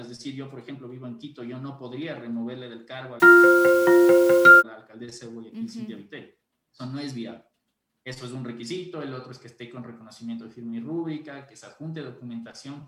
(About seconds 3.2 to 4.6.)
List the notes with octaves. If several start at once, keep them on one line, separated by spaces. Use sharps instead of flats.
F4 F6
C5
C5
F4
C5
C5
F6